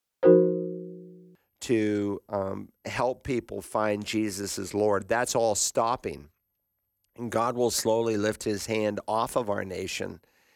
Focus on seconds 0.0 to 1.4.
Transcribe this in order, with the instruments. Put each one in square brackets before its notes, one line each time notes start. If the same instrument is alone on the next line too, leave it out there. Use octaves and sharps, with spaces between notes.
[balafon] F3 D#4 F#4 A#4 C5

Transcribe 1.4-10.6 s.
to um, help people find Jesus as Lord. That's all stopping. And God will slowly lift his hand off of our nation.